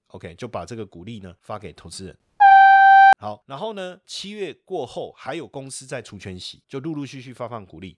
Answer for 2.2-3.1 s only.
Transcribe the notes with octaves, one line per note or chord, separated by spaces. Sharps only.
G5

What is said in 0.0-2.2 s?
OK，就把这个股利呢发给投资人。